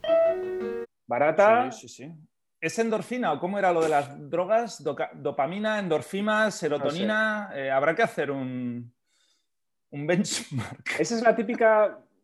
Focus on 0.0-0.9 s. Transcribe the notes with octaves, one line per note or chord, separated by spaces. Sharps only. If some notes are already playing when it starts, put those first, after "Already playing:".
D#5
D#4 E5
F#4
F#4
A#3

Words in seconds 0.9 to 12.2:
Barata, Sí, sí, sí. ¿Es endorfina o cómo era lo de las drogas? Doca- dopamina, endorfina, serotonina. Eh, habrá que hacer un, un benchmark. esa es la típica,